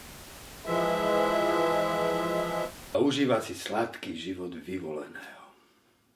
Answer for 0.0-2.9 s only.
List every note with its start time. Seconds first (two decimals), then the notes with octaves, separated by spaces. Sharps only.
0.66 E3 F3 G#3 E5